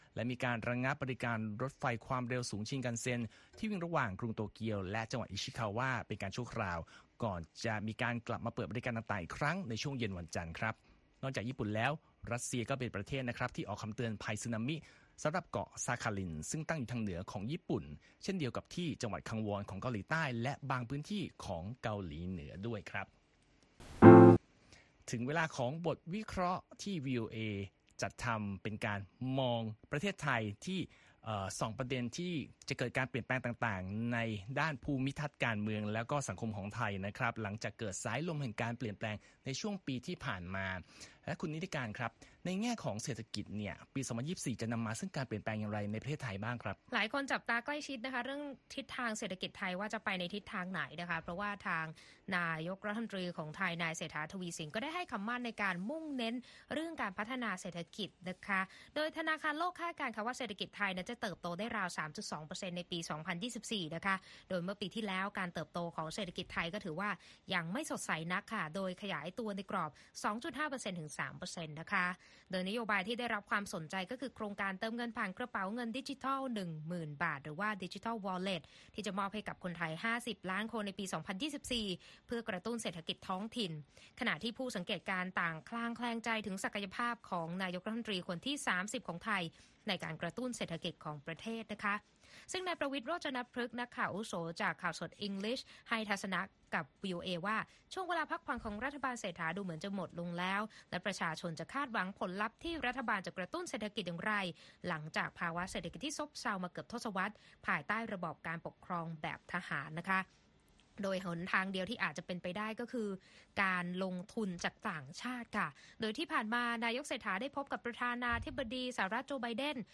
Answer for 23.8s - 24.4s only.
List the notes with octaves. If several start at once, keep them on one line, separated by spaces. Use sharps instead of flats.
A2 F3 A3 C4